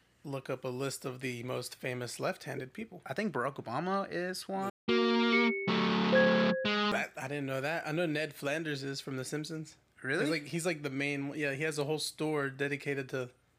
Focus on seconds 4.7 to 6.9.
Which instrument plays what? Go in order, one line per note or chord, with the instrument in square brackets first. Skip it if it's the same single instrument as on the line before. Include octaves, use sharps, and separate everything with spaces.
[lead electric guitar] A#3 [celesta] F#4
[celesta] G4 C#7
[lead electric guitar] F#3 A3
[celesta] C5 G#6
[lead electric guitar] G#3